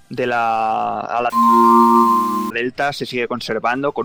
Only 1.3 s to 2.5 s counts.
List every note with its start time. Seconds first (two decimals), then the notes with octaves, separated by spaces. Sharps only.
1.32 A#3 C6
1.43 A#5
1.48 F4
1.54 C6
1.64 A#3 D6
1.79 F4 C6
1.96 G#3 C6
2.06 C6
2.12 D#4
2.17 C6
2.27 G#3